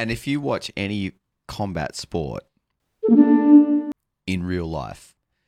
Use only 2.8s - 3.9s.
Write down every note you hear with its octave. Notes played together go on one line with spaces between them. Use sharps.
A4
A#3
D4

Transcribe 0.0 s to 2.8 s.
And if you watch any combat sport